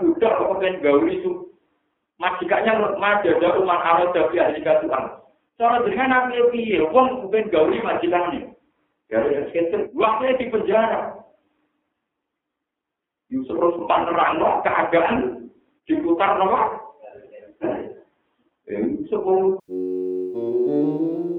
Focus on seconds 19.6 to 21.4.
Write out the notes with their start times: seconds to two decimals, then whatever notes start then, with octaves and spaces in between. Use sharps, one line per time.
19.69 F#2
20.34 A#2
20.50 B2
20.66 D3
20.81 D#3
20.98 E3
21.14 F3